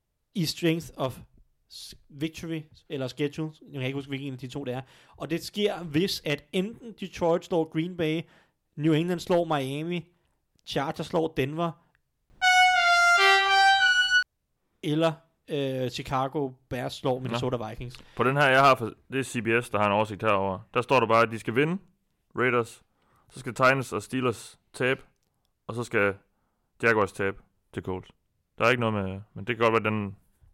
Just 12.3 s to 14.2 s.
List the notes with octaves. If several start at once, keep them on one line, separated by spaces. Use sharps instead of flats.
F#5
F5
G4
G5
F#6